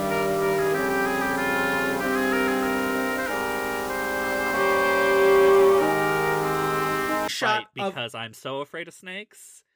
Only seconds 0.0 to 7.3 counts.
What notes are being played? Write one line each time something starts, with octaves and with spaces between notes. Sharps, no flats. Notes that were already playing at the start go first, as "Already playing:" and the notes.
Already playing: G2 D#3 G3
A#4
A#4
G#4
F2 C#3 G3 C4 G4
G4
G#4
G4
F4
G2 G3 C4 D#4 G4
G#4
A#4
G#4
A#4
C5
G#2 G3 C4 A#4
C5
A#2 G3 C#4 G4
G#2 D#3 G#3 D#4 G4 A#4
C4
D#3 G#3 D#4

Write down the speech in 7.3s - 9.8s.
shot fight of- because I'm so afraid of snakes.